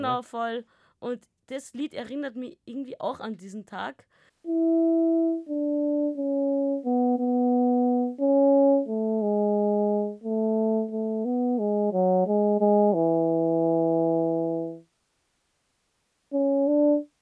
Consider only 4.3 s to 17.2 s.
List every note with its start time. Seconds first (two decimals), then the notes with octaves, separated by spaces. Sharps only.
4.47 E4
5.49 D4
6.17 C#4
6.85 B3
7.19 B3
8.20 C#4
8.88 A3
9.22 G#3
10.24 A3
10.91 A3
11.25 B3
11.59 G#3
11.93 F#3
12.27 G#3
12.61 G#3
12.95 E3
16.33 C#4
16.67 D4